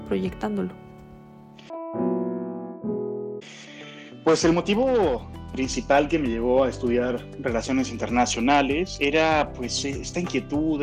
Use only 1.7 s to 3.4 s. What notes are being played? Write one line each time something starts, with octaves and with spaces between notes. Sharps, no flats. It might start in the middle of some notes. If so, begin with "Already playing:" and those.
Already playing: E4
A#2 F#3 B3
B2 G#3 B3